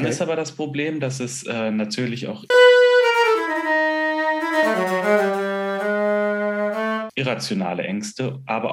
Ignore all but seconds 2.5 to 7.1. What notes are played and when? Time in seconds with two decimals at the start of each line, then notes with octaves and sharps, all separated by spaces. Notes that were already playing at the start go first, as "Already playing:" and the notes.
Already playing: B4
3.02 A#4
3.14 A#4
3.25 A4
3.36 E4
3.48 D#4
3.55 E4
3.64 D#4
4.40 E4
4.52 D#4
4.64 A3
4.75 F#3
4.87 F#3
5.02 G#3
5.18 G3
5.33 G3
5.80 G#3
6.72 A3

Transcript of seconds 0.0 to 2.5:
Dann ist aber das Problem, dass es äh, natürlich auch